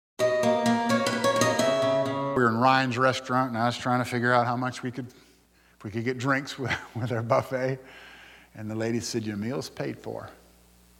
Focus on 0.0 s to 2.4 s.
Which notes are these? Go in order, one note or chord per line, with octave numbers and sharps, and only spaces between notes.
B2 D#5
A#3
A#3
A#3 C#5
B4
A#3
C#5
A#3
D#5
C#3 E5
C#3
C#3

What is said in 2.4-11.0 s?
We were in Ryan's restaurant, and I was trying to figure out how much we could if we could get drinks with, with our buffet. And the lady said, Your meal's paid for.